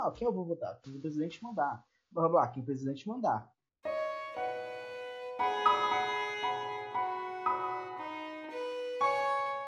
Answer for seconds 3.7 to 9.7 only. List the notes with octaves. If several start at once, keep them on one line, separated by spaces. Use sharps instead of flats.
C#5 D#5
B4 F#5
G#4 F#5 B5
B5 D#6
F#5 B5
F#5 B5
F#4 F#5 B5
B5 D#6
D#4
B4
C#5 G#5 C#6